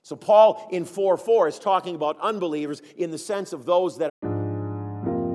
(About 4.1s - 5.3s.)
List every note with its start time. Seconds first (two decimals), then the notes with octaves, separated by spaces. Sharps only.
4.22 G#2 F3 G#3 D4
5.03 F2 C3 F3 A#3 F4